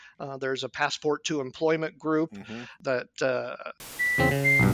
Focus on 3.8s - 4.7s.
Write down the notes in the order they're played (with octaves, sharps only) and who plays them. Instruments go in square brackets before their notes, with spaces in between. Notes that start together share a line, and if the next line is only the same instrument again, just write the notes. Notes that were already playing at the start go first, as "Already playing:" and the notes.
[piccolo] B6
[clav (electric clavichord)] E2 C#3 C4
C#3
[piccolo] C7
[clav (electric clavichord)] B1 G2